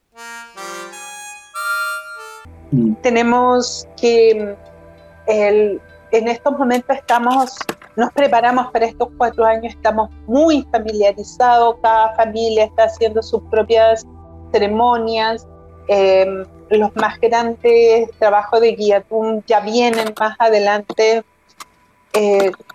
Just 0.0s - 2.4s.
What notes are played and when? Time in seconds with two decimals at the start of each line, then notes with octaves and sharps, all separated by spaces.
0.15 A#3
0.57 F3 G3 G4
0.93 G#5
1.55 D#5 D6 F6
2.17 A4